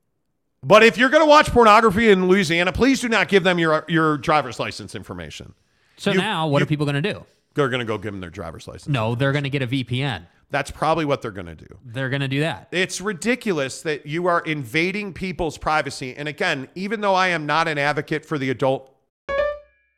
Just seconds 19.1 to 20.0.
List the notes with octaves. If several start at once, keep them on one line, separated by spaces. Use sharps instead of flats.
C#5
D5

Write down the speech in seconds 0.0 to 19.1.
But if you're going to watch pornography in Louisiana, please do not give them your your driver's license information. So You- now what you- are people going to do? They're going to go give them their driver's license. No, they're going to get a VPN. That's probably what they're going to do. They're going to do that. It's ridiculous that you are invading people's privacy. And again, even though I am not an advocate for the adult,